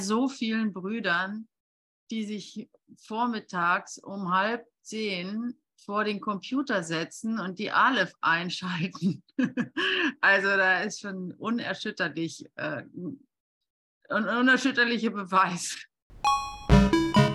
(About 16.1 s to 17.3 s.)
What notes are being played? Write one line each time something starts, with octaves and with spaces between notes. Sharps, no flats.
G#5 C#6
A#1 C#3 G3
E4
C#3 G#3 B5